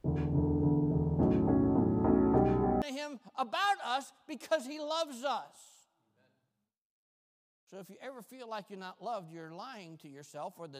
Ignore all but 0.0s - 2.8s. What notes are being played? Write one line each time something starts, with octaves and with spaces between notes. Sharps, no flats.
E1 D2 D3
E1 D2 D3
E1 D2 D3
E1 D2 D3
B1 A2 F#3 C#4
B1 A2 F#3 C#4
B1 A2 F#3 C#4
B1 A2 F#3 C#4
B1 B2 G3
B2 G3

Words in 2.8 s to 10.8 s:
to Him about us because He loves us. So if you ever feel like you're not loved, you're lying to yourself or the